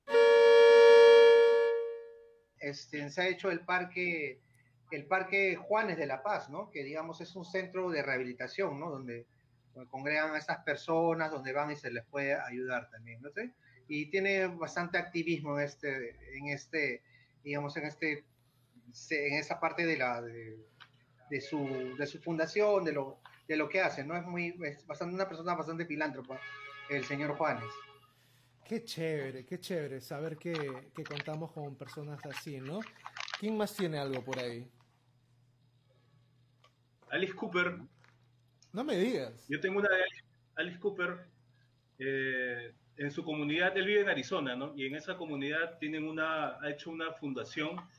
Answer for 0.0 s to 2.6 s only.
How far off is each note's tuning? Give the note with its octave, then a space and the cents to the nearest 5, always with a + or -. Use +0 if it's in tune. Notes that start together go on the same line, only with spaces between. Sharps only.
A#4 +0 C#5 +45